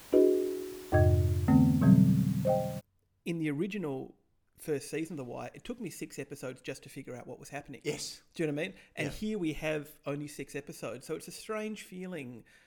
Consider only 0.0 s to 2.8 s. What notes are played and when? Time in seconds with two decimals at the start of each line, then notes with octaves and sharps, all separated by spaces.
0.13 D4 E4 F#4 G#4 B4 D#5
0.92 F2 G#2 C3 D#5 G#6
1.48 D3 E3 A3 B3 C4
1.81 B2 D3 E3 F#3 G3 C4
2.45 C5 D#5 G5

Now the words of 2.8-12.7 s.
in the original first season of The Wire, it took me six episodes just to figure out what was happening. Yes. Do you know what I mean? And Yeah. here we have only six episodes, so it's a strange feeling